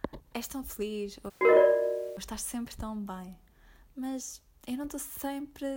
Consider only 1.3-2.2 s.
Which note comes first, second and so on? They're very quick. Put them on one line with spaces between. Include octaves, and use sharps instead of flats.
F#4 A#4 D#5 F4 D5